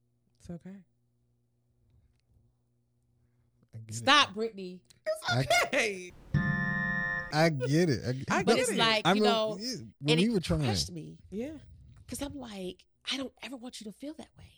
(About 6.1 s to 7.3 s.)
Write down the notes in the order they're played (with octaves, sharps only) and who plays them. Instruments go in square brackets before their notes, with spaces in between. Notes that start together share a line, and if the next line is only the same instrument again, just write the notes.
[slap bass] D3 F#3 G#3 [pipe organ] F3 A6 A#6